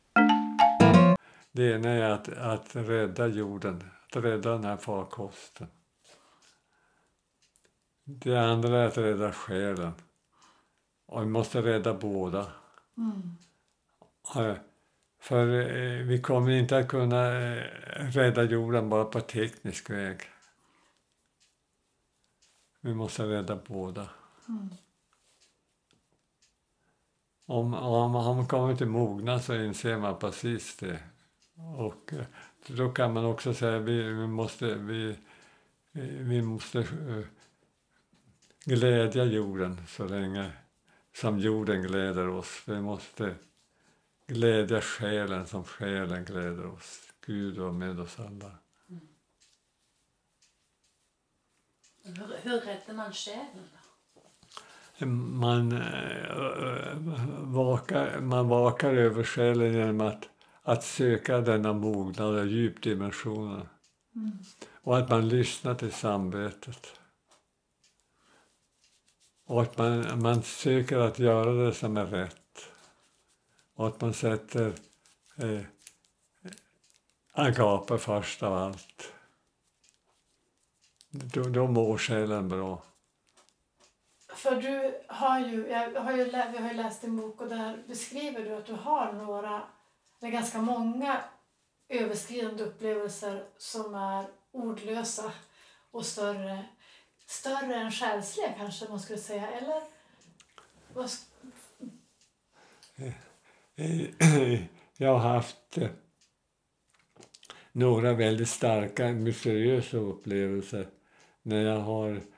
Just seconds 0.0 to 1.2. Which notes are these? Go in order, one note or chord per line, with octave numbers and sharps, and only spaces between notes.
A3 D4
A5
F5 G#5 A5
A2 E3 A#3
F3 C#5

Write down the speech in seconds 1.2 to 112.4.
Det ena är att, att rädda jorden, att rädda den här farkosten. Det andra är att rädda själen. Och vi måste rädda båda. Eh, För eh, vi kommer inte att kunna eh, rädda jorden bara på teknisk väg. Vi måste rädda båda. Mm. Om, om han kommer till mogna så inser man precis det. Och eh, då kan man också säga vi, vi måste, vi, vi måste eh, glädja jorden så länge som jorden gläder oss. Vi måste glädja själen som själen gläder oss. Gud var med oss alla. Mm. Hur, hur räddar man själen då? Man, eh, eh, vakar, man vakar över själen genom att, att söka denna mognad och djupdimensionen. Och att man lyssnar till samvetet. Och att man, man söker att göra det som är rätt. Och att man sätter eh, agape först av allt. Då, då mår själen bra. För du har ju, jag har ju, vi har ju läst din bok och där beskriver du att du har några, eller ganska många överskridande upplevelser som är ordlösa och större, större än själsliga kanske man skulle säga, eller? Vad, sk- Jag har haft eh, några väldigt starka mysteriösa upplevelser. När jag har,